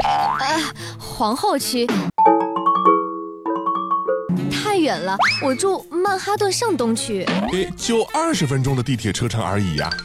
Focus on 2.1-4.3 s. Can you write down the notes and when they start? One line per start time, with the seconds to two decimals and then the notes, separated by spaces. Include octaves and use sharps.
2.18 A5
2.26 E4 A4 C#5 G#5
2.40 A#5
2.56 C6
2.66 C#6
2.75 D6
2.85 E4 G#4 B4 C#6
3.46 E4 A4 C#5 B5
3.56 C6
3.66 C#6
3.75 D6
3.91 C#6
4.06 F4 A4 C5